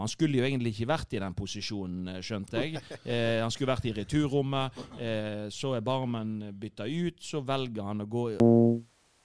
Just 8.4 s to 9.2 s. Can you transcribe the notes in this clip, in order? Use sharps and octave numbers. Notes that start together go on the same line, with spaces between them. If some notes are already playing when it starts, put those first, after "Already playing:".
Already playing: A#2